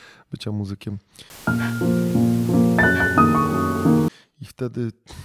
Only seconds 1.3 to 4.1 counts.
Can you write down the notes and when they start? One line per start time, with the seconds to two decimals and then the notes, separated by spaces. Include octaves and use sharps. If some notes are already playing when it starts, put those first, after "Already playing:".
1.47 A#2 F6
1.81 F3 A#3
2.15 A#2
2.49 F3 A#3
2.79 A6
2.83 F#2 F#6
3.00 F#6
3.17 D#3 A#3 D#6
3.35 C#6
3.51 F#2
3.85 D#3 A#3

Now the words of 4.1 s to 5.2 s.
I wtedy